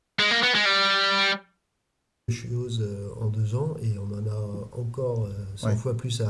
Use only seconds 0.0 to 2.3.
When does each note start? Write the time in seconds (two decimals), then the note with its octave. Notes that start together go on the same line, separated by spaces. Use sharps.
0.19 G#3
0.31 A#3
0.43 B3
0.54 G#3
0.65 G3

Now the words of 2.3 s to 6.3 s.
choses euh, en deux ans et on en a encore 100 euh, fois plus à